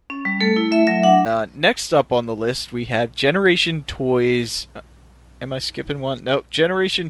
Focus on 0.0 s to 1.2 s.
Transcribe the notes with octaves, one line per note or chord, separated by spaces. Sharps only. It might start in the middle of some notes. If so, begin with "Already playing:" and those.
C#4
G3
A3 A4
E4
A3 E5
F#3 E5
D4 F#5